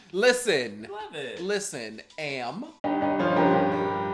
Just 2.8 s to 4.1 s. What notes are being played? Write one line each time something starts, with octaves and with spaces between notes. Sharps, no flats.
G2 D#4 G4
G2 D#4
F3 C#4 F4
G2 G4 A#4
G2
G3